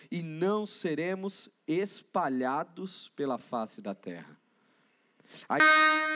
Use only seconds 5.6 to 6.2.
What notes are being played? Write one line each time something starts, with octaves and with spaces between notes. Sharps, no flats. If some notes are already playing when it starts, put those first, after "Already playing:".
Already playing: D#4